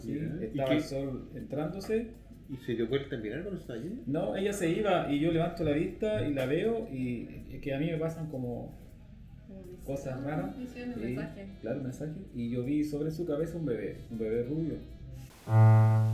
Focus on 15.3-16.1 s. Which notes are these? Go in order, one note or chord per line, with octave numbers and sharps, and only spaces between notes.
A2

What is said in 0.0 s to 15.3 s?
Sí, Ya. estaba ¿Y el sol entrándose. ¿Y se dio vuelta a mirar cuando estaba allí? No, ella se iba y yo levanto la vista y la veo y es que a mí me pasan como cosas raras. Y-. Claro, mensajes. Y yo vi sobre su cabeza un bebé, un bebé rubio.